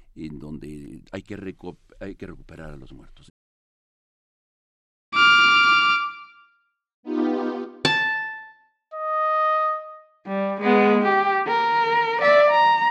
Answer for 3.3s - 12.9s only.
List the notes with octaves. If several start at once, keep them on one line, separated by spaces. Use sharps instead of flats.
D6 F6
B3 D#4 F4 G4
A5
D#5
G3
G#3 B3
G4
A#4
D5 E5
A#5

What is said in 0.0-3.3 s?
en donde hay que, hay que recuperar a los muertos.